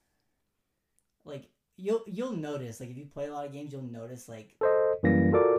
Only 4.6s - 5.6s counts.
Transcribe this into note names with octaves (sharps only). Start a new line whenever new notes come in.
A4 C5 D#5
F#2 E3 G3 A#3 A#6
F4 F#4 A4 A#4 D5 D6